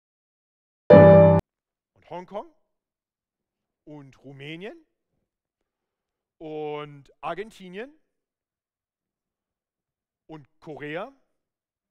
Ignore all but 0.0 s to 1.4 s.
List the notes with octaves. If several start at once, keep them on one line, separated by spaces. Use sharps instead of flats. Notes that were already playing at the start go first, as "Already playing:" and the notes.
G2 E3 D5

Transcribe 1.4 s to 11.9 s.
und Hongkong und Rumänien und Argentinien und Korea